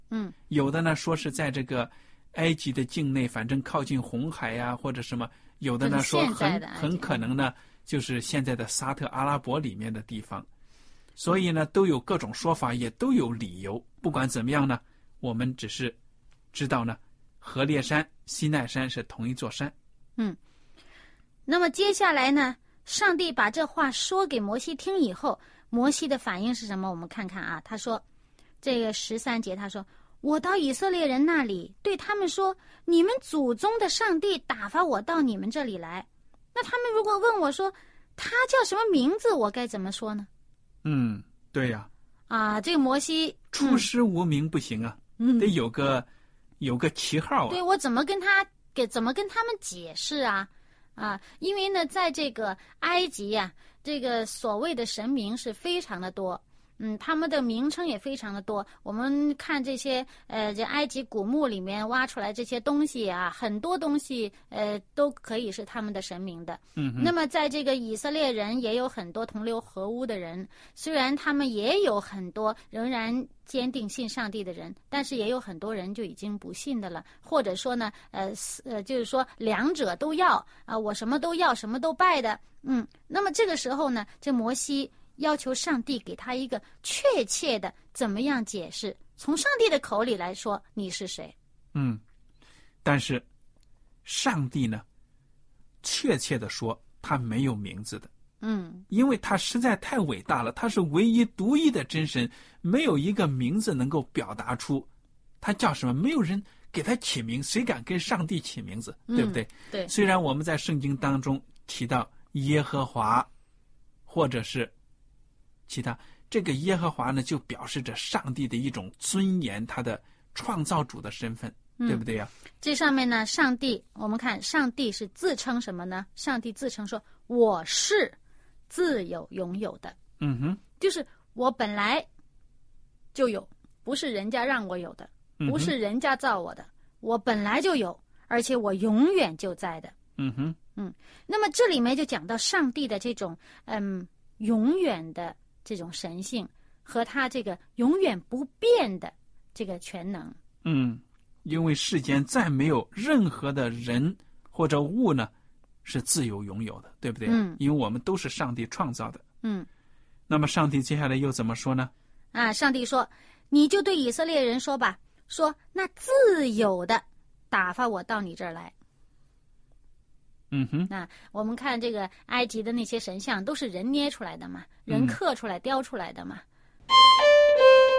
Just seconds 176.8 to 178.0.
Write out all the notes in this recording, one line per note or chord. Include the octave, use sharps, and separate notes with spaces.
C6
D5
C5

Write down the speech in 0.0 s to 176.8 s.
嗯有的呢说是在这个埃及的境内，反正靠近红海呀、或者什么；有的呢说很很可能呢就是现在的沙特阿拉伯里面的地方。所以呢，都有各种说法，也都有理由。不管怎么样呢，我们只是知道呢，河烈山、西奈山是同一座山。嗯那么接下来呢，上帝把这话说给摩西听以后，摩西的反应是什么？我们看看啊，他说，这个十三节他说：“我到以色列人那里，对他们说，你们祖宗的上帝打发我到你们这里来。那他们如果问我说，他叫什么名字，我该怎么说呢？嗯，对呀、啊，这个摩西出师无名不行啊，嗯得有个有个旗号啊对。我怎么跟他给怎么跟他们解释啊？啊，因为呢，在这个埃及呀、这个所谓的神明是非常的多。嗯，他们的名称也非常的多。我们看这些呃，这埃及古墓里面挖出来这些东西啊，很多东西呃都可以是他们的神明的。嗯那么在这个以色列人也有很多同流合污的人，虽然他们也有很多仍然坚定信上帝的人，但是也有很多人就已经不信的了，或者说呢，呃是呃，就是说两者都要啊、我什么都要，什么都拜的，嗯，那么这个时候呢，这摩西要求上帝给他一个确切的怎么样解释，从上帝的口里来说你是谁，嗯，但是上帝呢，确切的说，他没有名字的。嗯因为他实在太伟大了，他是唯一独一的真神，没有一个名字能够表达出他叫什么，没有人给他起名，谁敢跟上帝起名字，对不对？对，虽然我们在圣经当中提到耶和华，或者是其他，这个耶和华呢，就表示着上帝的一种尊严，他的创造主的身份。对不对呀？这上面呢，上帝，我们看上帝是自称什么呢？上帝自称说我是自有拥有的，嗯哼，就是我本来就有，不是人家让我有的，不是人家造我的，我本来就有，而且我永远就在的。嗯哼，嗯那么这里面就讲到上帝的这种嗯永远的这种神性和他这个永远不变的这个全能。嗯，因为世间再没有任何的人或者物呢是自由拥有的，对不对？嗯因为我们都是上帝创造的。嗯那么上帝接下来又怎么说呢？啊，上帝说：“你就对以色列人说吧，说那自由的打发我到你这儿来。嗯哼，那我们看这个埃及的那些神像都是人捏出来的嘛，人嗯刻出来、雕出来的嘛。